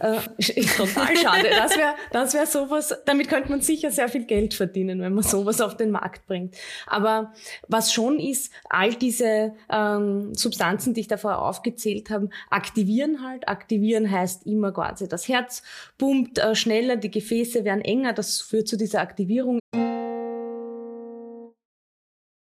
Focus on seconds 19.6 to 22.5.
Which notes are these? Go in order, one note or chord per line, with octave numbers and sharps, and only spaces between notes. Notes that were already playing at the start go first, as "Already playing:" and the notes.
A#3 C4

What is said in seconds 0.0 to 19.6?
Äh, total schade. Das wäre das wär sowas, damit könnte man sicher sehr viel Geld verdienen, wenn man sowas auf den Markt bringt. Aber was schon ist, all diese ähm, Substanzen, die ich davor aufgezählt habe, aktivieren halt. Aktivieren heißt immer quasi, das Herz pumpt äh, schneller, die Gefäße werden enger, das führt zu dieser Aktivierung.